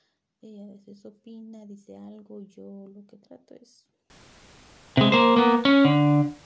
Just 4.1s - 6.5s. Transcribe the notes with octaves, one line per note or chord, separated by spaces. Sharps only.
C3 G#3
A#3 C5
A#3 B3
C#4
D3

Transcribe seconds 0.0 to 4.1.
Ella a veces opina, dice algo, yo lo que trato es